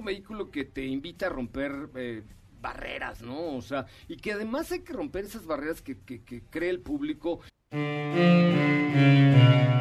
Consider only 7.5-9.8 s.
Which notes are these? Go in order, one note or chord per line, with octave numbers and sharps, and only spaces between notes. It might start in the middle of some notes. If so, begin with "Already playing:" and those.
D3
F3
D3
C#3
B2